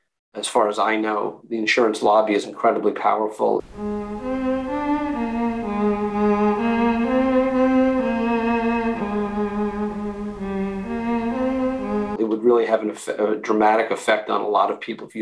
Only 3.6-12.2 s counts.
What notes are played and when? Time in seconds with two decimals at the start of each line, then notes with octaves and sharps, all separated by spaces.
3.74 G#3
4.22 C4
4.70 D4
5.17 A#3
5.65 G#3
6.12 G#3
6.60 A#3
7.07 C4
7.55 C4
8.03 A#3
8.97 G#3
9.92 G#3
10.39 G3
10.87 A#3
11.34 C4
11.82 G#3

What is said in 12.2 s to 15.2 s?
It would really have an, a dramatic effect on a lot of people if you